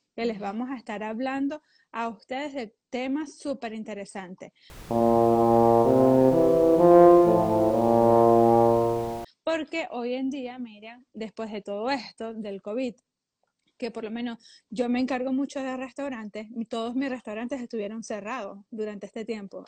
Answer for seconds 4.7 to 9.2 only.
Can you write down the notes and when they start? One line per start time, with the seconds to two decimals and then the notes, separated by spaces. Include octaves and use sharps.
4.90 A#2
5.37 A#2
5.85 C3
6.32 E3
6.79 F3
7.26 A2
7.73 A#2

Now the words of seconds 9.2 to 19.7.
Porque hoy en día, Miriam, después de todo esto del COVID, que por lo menos yo me encargo mucho de restaurantes, todos mis restaurantes estuvieron cerrados durante este tiempo.